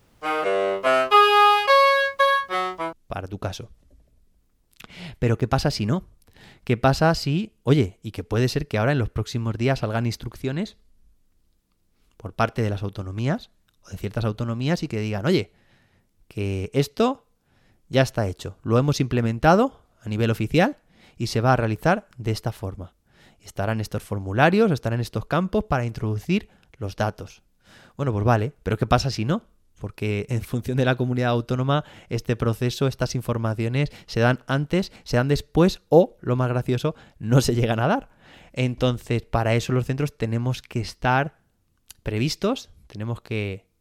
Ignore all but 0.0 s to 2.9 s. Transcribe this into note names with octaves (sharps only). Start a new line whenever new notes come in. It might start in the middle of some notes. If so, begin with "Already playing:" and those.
D#3
G2
C3
G#4
C#5
C#5
F#3
E3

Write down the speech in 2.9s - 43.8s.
para tu caso. Pero ¿qué pasa si no? ¿Qué pasa si, oye, y que puede ser que ahora en los próximos días salgan instrucciones por parte de las autonomías o de ciertas autonomías y que digan, oye, que esto ya está hecho, lo hemos implementado a nivel oficial y se va a realizar de esta forma. Estarán estos formularios, estarán estos campos para introducir los datos. Bueno, pues vale, pero ¿qué pasa si no? porque en función de la comunidad autónoma este proceso, estas informaciones se dan antes, se dan después o, lo más gracioso, no se llegan a dar. Entonces, para eso los centros tenemos que estar previstos, tenemos que,